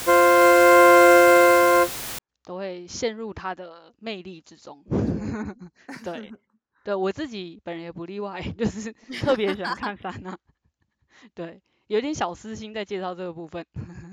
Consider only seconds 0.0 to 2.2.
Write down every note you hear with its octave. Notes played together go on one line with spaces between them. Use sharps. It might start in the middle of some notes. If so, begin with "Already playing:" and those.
F4 C5